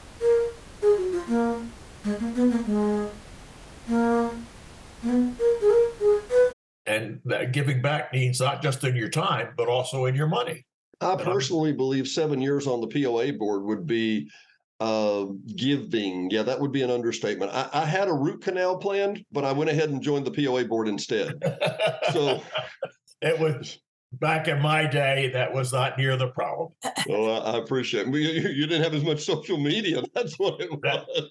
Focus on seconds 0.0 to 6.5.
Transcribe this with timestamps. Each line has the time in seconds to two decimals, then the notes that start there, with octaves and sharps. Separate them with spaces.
0.21 A#4
0.82 G#4
0.97 F#4
1.13 F4
1.28 A#3
2.04 G#3
2.20 A#3
2.35 B3
2.51 A#3
2.65 G#3
3.87 A#3
5.02 A#3
5.09 B3
5.39 A#4
5.61 G#4
5.70 A#4
6.00 G#4
6.31 B4